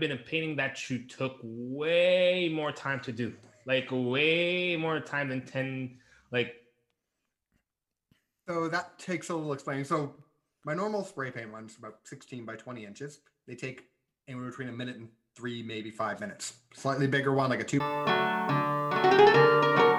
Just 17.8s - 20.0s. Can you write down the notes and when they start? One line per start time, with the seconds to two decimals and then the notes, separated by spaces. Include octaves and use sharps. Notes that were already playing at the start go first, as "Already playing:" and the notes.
Already playing: D3 A4
18.07 F#3 A3
18.49 D3
18.91 F#3 A3
19.04 F#4
19.11 G4
19.18 G#4
19.27 A4
19.34 D3 A#4
19.62 A#4
19.76 F#3 A3 A#4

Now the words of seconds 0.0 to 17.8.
been a painting that you took way more time to do? Like way more time than 10 like So that takes a little explaining. So my normal spray paint ones about 16 by 20 inches. They take anywhere between a minute and three, maybe five minutes. Slightly bigger one, like a two